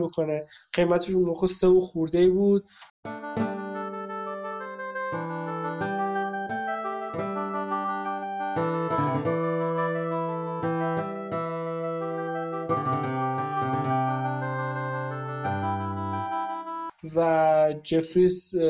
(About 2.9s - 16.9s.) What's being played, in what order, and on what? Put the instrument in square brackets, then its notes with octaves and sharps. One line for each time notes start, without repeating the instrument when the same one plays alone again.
[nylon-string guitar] A3 [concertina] D4
[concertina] D4
[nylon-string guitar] A3
[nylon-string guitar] G3 [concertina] D4
[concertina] D4
A4
A4
A4
D5
A4
C5
C5
C5
[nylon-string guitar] E3 [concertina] D4
[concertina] D4
A4
D4
[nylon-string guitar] G3 [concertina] G5
[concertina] G4
G5
G5
[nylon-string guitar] A3 [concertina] G5
[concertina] E5
G4
E5
[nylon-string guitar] E3
[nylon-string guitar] G3 [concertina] E5
[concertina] D4
D4
G4
D4
G5
G5
D4
[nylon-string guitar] E3 [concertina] A4
[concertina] A4
[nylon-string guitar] E3 [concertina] E4
[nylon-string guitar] D3
[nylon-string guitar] C3 [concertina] A3
[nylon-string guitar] D3
[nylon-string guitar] E3 [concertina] D5
[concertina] D5
E4
D5
E5
E4
A4
E4
[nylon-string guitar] E3 [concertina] G5
[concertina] E5
[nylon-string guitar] G3 [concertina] E5
[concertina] E5
[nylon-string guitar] E3 [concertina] E5
[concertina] E5
E5
E5
G4
G5
E5
G4
[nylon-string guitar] E3 [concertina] G4
[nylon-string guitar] D3
[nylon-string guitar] C3 [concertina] G4
[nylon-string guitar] D3
[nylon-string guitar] C3 [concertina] G5
[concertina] G4
[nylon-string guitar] D3 [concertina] G5
[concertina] G4
[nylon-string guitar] C3
[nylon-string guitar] D3 [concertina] G4
[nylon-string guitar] C3
[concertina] G5
D4
D4
C5
D4
C5
D4
A4
D4
[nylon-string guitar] G2 [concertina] G5
[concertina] E4
E4
E4
G5
E4
E4
E4